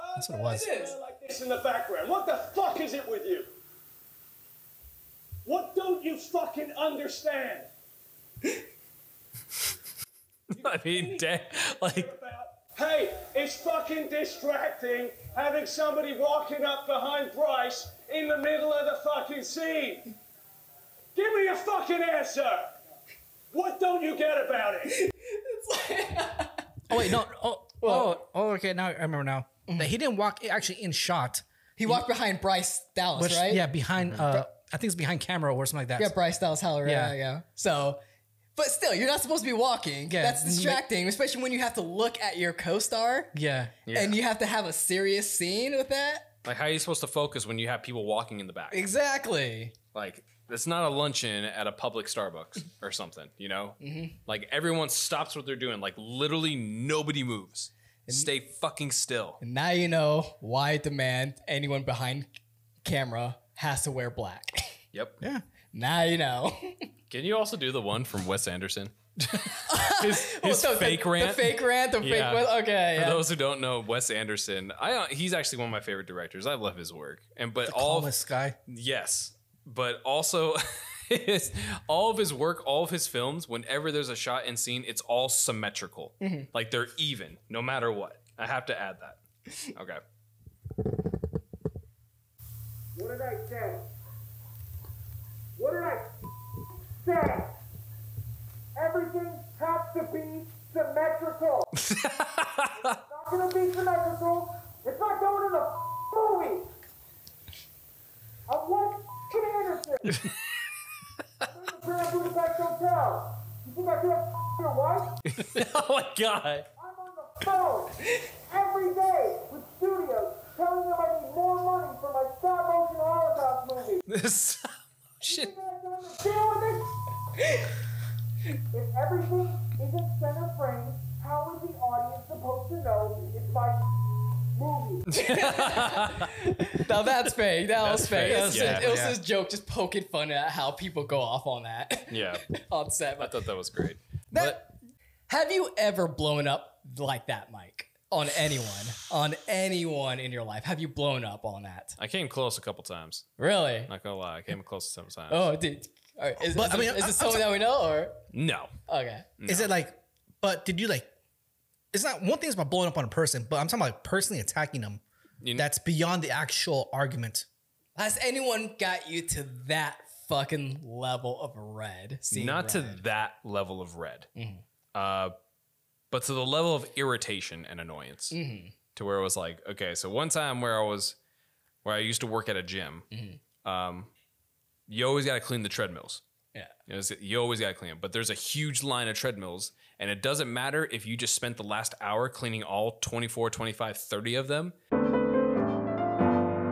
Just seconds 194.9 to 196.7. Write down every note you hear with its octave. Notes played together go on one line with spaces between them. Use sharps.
E2 D3 A3 C4 B4
B4
C4 C5
A1 A2 G3 D4 D5
E5
F4 F5
G1 G2 F3 B3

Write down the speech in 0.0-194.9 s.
Uh, That's what it was. It is. Like this in the background. What the fuck is it with you? What don't you fucking understand? I mean, da- like, hey, it's fucking distracting having somebody walking up behind Bryce in the middle of the fucking scene. Give me a fucking answer. What don't you get about it? Oh wait, no. Oh, oh, oh. Okay, now I remember now. That he didn't walk actually in shot. He walked behind Bryce Dallas, Which, right? Yeah, behind. Uh, I think it's behind camera or something like that. Yeah, Bryce Dallas Howell, right? Yeah. Yeah. yeah. So, but still, you're not supposed to be walking. Yeah. That's distracting, especially when you have to look at your co-star Yeah. and you have to have a serious scene with that. like how are you supposed to focus when you have people walking in the back? Exactly. Like, it's not a luncheon at a public Starbucks or something, you know? Mm-hmm. Like, everyone stops what they're doing. Like, literally nobody moves. And Stay fucking still. And now you know why I demand anyone behind camera has to wear black. Yep. Yeah. now you know. Can you also do the one from Wes Anderson? his his So the- fake rant. The fake rant. The Yeah. fake. Okay. For Yeah. those who don't know, Wes Anderson, I uh, he's actually one of my favorite directors. I love his work, and but all Calmest guy. yes, but also his, all of his work, all of his films. Whenever there's a shot and scene, it's all symmetrical, like they're even, no matter what. I have to add that. Okay. What did I say? What did I say? Everything has to be symmetrical. it's not gonna be symmetrical. It's not going in the movie. I'm like Anderson. I'm in the Grand Budapest Hotel. You think I can't your wife? oh my god. I'm on the phone every day with studios telling them I need more money for my stop motion Holocaust movie. This Now that's fake. That was fake. fake, It was, yeah, it was yeah. his joke, just poking fun at how people go off on that Yeah, on set. I thought that was great. that, have you ever blown up like that, Mike? On anyone, on anyone in your life, have you blown up on that? I came close a couple times. Really? Not gonna lie, I came close several times. Oh, dude. All right, Is, But, is, I mean, it, is I- it someone that we know or No, okay? Is it like? But did you like? It's not one thing is about blowing up on a person, but I'm talking about personally attacking them. You- That's beyond the actual argument. Has anyone got you to that fucking level of red? Seeing not to that level of red, Mm-hmm. uh, but to the level of irritation and annoyance. Mm-hmm. To where it was like, okay, so one time where I was, where I used to work at a gym, Mm-hmm. um, you always got to clean the treadmills. Yeah. You, know, you always got to clean them. But there's a huge line of treadmills, and it doesn't matter if you just spent the last hour cleaning all 24, 25, 30 of them.